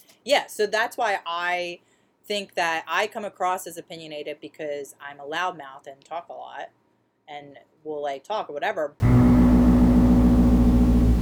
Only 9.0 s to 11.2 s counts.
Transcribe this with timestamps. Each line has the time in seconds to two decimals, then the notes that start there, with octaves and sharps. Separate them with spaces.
9.02 A#1 B2